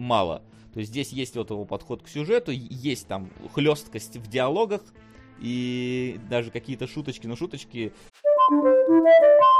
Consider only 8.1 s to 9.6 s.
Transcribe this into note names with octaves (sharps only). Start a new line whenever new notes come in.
D5
C6
D4
C5
E4
E5
D5
C6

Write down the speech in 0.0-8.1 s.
мало. То есть здесь есть вот его подход к сюжету, есть там хлесткость в диалогах, и даже какие-то шуточки, но шуточки